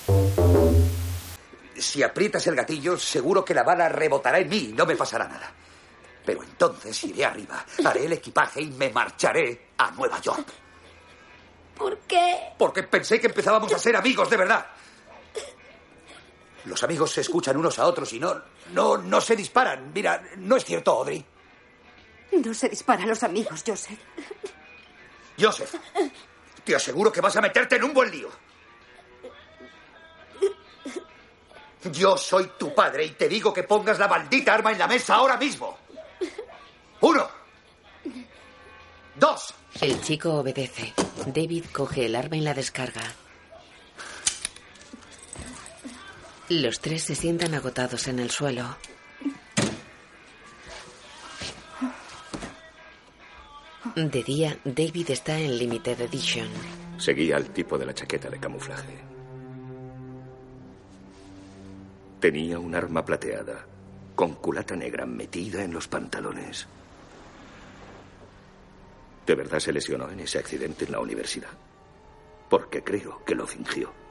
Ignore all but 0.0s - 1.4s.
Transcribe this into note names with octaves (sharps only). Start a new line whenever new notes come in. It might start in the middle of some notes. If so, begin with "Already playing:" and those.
G2
F2
E2
F2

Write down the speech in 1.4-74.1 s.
Si aprietas el gatillo, seguro que la bala rebotará en mí y no me pasará nada. Pero entonces iré arriba, haré el equipaje y me marcharé a Nueva York. ¿Por qué? Porque pensé que empezábamos a ser amigos de verdad. Los amigos se escuchan unos a otros y no, no, no se disparan. Mira, no es cierto, Audrey. No se dispara a los amigos, Joseph. Joseph, te aseguro que vas a meterte en un buen lío. Yo soy tu padre y te digo que pongas la maldita arma en la mesa ahora mismo. Uno. Dos. El chico obedece. David coge el arma y la descarga. Los tres se sientan agotados en el suelo. De día, David está en Limited Edition. Seguía al tipo de la chaqueta de camuflaje. Tenía un arma plateada, con culata negra metida en los pantalones. ¿De verdad se lesionó en ese accidente en la universidad? Porque creo que lo fingió.